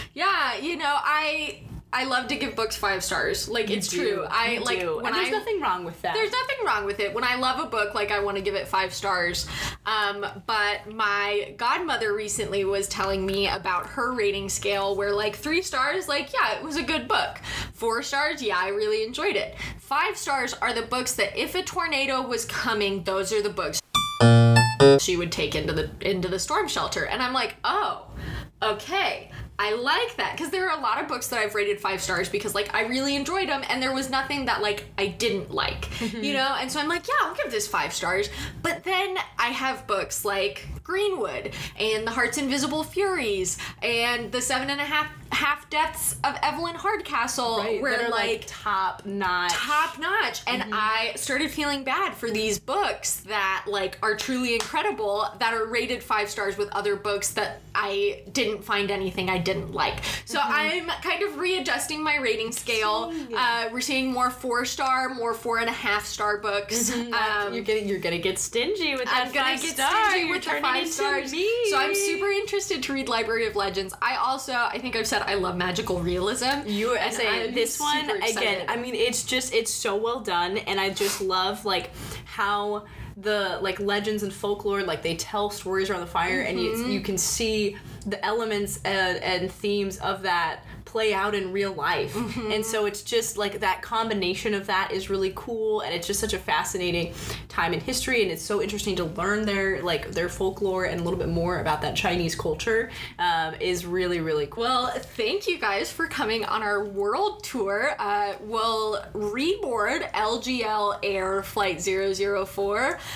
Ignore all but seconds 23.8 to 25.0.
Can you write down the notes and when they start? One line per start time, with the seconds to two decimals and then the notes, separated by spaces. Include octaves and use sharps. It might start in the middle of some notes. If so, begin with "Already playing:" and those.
23.95 D6
24.21 A#2
24.56 A5
24.80 C#3